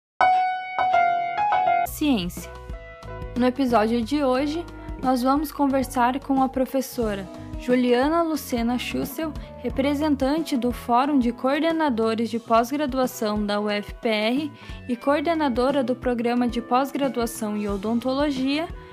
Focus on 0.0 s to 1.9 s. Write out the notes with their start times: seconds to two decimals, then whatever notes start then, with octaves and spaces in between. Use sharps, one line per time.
0.21 F#5
0.79 F#5
0.93 F5
1.38 G#5
1.52 F#5
1.67 F5